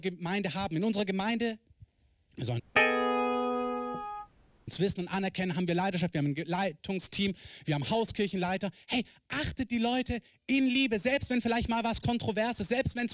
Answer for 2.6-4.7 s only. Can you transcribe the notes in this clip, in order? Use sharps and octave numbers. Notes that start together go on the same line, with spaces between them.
B3 G#4 A4 D#5 G5 G#5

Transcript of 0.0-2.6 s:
Gemeinde haben, in unserer Gemeinde wir sollen